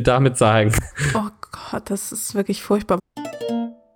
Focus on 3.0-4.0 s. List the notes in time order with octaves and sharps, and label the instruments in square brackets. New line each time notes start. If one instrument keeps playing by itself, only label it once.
[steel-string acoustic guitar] D4
E5
D5
A#4
A#3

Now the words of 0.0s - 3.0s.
damit sagen? Oh Gott, das ist wirklich furchtbar.